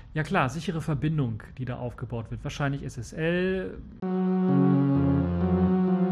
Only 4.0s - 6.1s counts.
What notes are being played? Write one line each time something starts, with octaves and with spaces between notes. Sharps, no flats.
F#3
C#3
F2
F#3
F3